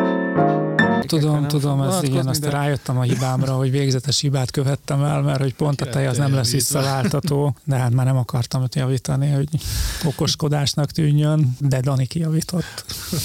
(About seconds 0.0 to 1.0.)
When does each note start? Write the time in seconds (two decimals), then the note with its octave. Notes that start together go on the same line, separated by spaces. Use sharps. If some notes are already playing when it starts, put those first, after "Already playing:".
Already playing: F#3 A3 C4 E4 A6
0.36 D#3 G#3 C#4 F4
0.79 A2 F#3 A#3 A6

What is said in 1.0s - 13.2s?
tudom, tudom, ez igen, azt rájöttem a hibámra, hogy végzetes hibát követtem el, mert hogy pont a tej az nem lesz visszaváltató, de hát már nem akartam őt javítani, hogy okoskodásnak tűnjön, de Dani kijavított.